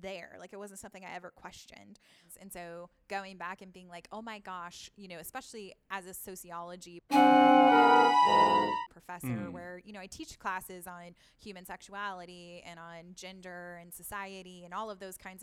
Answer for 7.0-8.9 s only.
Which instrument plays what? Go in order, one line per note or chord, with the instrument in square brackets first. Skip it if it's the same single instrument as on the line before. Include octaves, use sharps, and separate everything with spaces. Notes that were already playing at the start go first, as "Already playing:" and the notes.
[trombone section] C4 [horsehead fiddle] D4 F#5 [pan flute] G#5
[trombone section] A1 B3 A#4 [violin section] B5
[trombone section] B1 E2 G#2 [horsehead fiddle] A#5